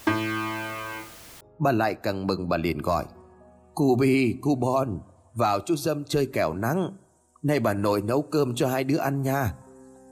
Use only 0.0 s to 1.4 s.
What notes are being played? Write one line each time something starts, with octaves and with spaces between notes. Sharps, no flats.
A2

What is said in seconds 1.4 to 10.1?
Bà lại càng mừng bà liền gọi Cụ Bì, cụ Bon Vào chú Dâm chơi kẹo nắng. Nay bà nội nấu cơm cho hai đứa ăn nha.